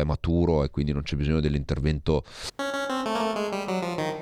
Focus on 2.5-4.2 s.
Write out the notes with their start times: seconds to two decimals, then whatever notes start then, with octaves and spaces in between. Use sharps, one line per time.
2.59 C#4
2.74 C#4
2.90 C4
3.06 A3
3.15 A#3
3.21 A3
3.36 G#3
3.52 G3
3.68 F#3
3.82 F3
3.98 D#3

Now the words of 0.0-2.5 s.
è maturo e quindi non c'è bisogno dell'intervento,